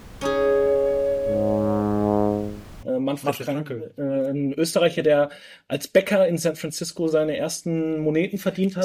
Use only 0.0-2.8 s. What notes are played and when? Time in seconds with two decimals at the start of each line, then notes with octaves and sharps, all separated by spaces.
0.21 C#4 D#4 G#4 C#5
1.27 G#2